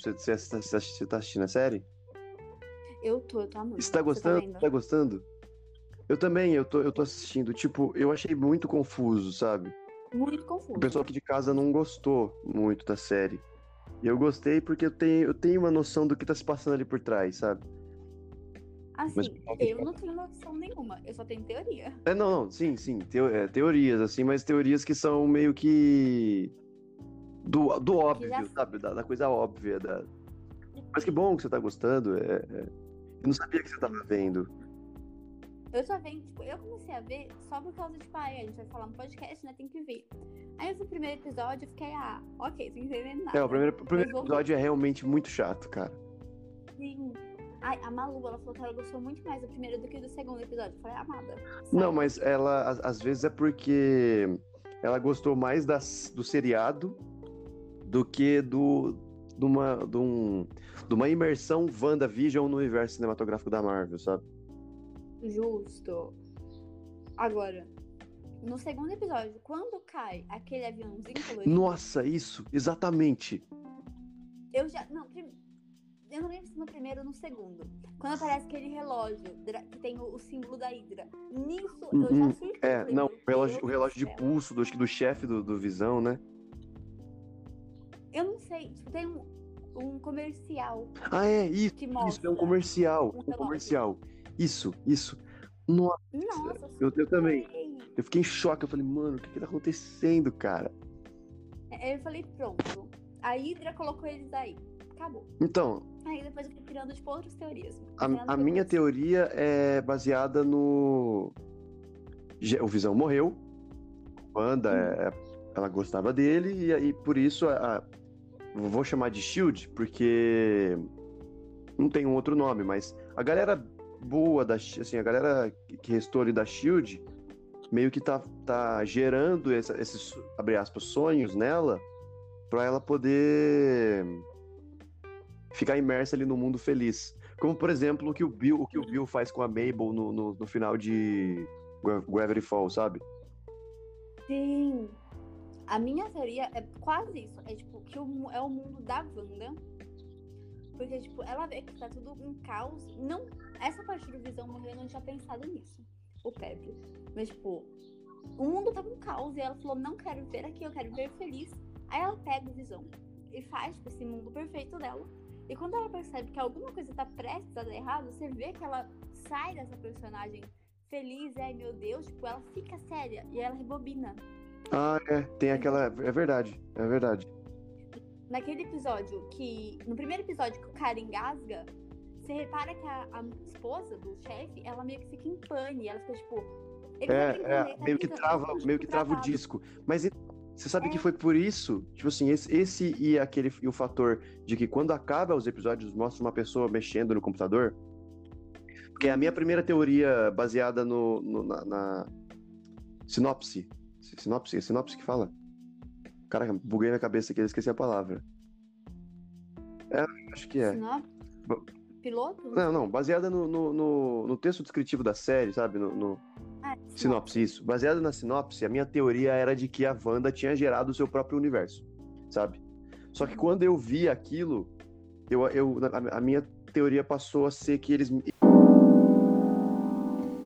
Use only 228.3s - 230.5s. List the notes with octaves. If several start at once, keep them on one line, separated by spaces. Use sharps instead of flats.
F#3 G#3 B3 C4 D4 D#4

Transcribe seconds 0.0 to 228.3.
Você, você, você, você tá assistindo a série? Eu tô, eu tô amando. Você tá gostando? vendo? tá gostando? Eu também, eu tô, eu tô assistindo. Tipo, eu achei muito confuso, sabe? Muito confuso. O pessoal aqui de casa não gostou muito da série. E eu gostei porque eu tenho, eu tenho uma noção do que tá se passando ali por trás, sabe? Assim, Mas- eu não tenho noção nenhuma. Eu só tenho teoria. É, não, não, sim, sim. teo- é, teorias, assim, mas teorias que são meio que. Do, do óbvio, já- sabe? Da, da coisa óbvia. Da... Mas que bom que você tá gostando. é- é. Eu não sabia que você tava vendo. Eu só venho, tipo, eu comecei a ver só por causa, tipo, ai, a gente vai falar no podcast, né? Tem que ver. Aí eu vi o primeiro episódio e fiquei, ah, ok, sem entender nada. É, o primeiro, o primeiro vou- episódio é realmente muito chato, cara. Sim. Ai, a Malu, ela falou que ela gostou muito mais do primeiro do que do segundo episódio. Eu falei, amada. sabe? Não, mas ela, às, às vezes é porque ela gostou mais das, do seriado do que do, de, uma, de, um, de uma imersão WandaVision no universo cinematográfico da Marvel, sabe? Justo. Agora, no segundo episódio, quando cai aquele aviãozinho colorido, Nossa, isso, exatamente. eu já. Não, prim- eu não lembro se no primeiro ou no segundo. Quando aparece aquele relógio que tem o, o símbolo da Hydra. Nisso eu já Uhum. assisti. É, não, o relógio, o relógio de pulso do, do chefe do, do Visão, né? Eu não sei, tipo, tem um, um comercial Ah, é, isso, isso, é um comercial, um relógio. comercial. Isso, isso. Nossa, Nossa, eu, eu também. Eu fiquei em choque, eu falei, mano, o que que tá acontecendo, cara? Aí eu falei, pronto. A Hydra colocou eles aí. Acabou. Então, Aí depois eu fui criando, tipo, outras teorias. A, a minha teoria é baseada no. O Visão morreu. Wanda, Uhum. é, ela gostava dele, e aí por isso a, a- vou chamar de Shield, porque não tem um outro nome, mas a galera boa da assim, a galera que restou ali da Shield meio que tá, tá gerando essa- esses, abre aspas, sonhos nela pra ela poder ficar imersa ali no mundo feliz. Como, por exemplo, o que o Bill, o que o Bill faz com a Mabel no, no, no final de Gra- Gravity Falls, sabe? Sim. A minha teoria é quase isso. É tipo, que o é o mundo da Wanda. Porque, tipo, ela vê que tá tudo um caos. Não, essa parte do Visão morrer eu não tinha pensado nisso. O Pepe. Mas, tipo, o mundo tava um caos e ela falou: não quero ver aqui, eu quero ver feliz. Aí ela pega o visão e faz tipo, esse mundo perfeito dela. E quando ela percebe que alguma coisa tá prestes a dar errado, você vê que ela sai dessa personagem feliz, ai meu Deus, tipo, ela fica séria e ela rebobina. Ah, é, tem aquela. É verdade, é verdade. Naquele episódio que. No primeiro episódio que o cara engasga, você repara que a, a esposa do chefe, ela meio que fica em pane. Ela fica tipo. Ele É, tá é, ele tá meio que trava, meio que trava o disco. Mas você sabe É. que foi por isso, tipo assim, esse, esse e aquele e o fator de que quando acaba os episódios mostra uma pessoa mexendo no computador. Porque é a minha primeira teoria baseada no, no- na, na sinopse. Sinopse, é sinopse que fala? Caraca, buguei na cabeça aqui, eu esqueci a palavra. É, acho que é. Sinop- Piloto? Não, não, baseada no, no, no- no texto descritivo da série, sabe? No, no- Ah, Sinopse, isso. Baseado na sinopse, a minha teoria era de que a Wanda tinha gerado o seu próprio universo, sabe? Só que quando eu vi aquilo, eu, eu, a, a minha teoria passou a ser que eles,